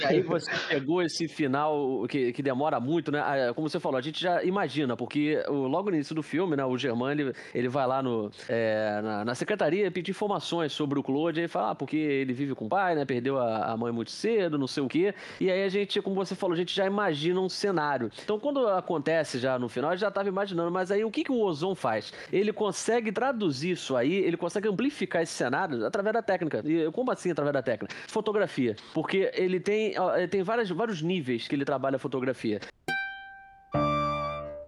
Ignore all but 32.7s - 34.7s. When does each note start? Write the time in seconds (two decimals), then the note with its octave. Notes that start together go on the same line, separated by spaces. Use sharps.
32.88 G5
33.74 D2 D5 D6